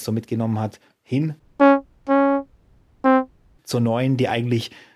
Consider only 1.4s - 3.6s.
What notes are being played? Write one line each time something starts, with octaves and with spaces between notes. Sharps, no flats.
C#4
C#4
C4